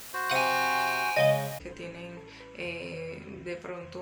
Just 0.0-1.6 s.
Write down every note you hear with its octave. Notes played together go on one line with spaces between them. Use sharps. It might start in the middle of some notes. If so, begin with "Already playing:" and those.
F#4 C5
C3 F#5 G#5 D#7
C#3 G#3 D#5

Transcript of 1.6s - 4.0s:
que tienen eh, de pronto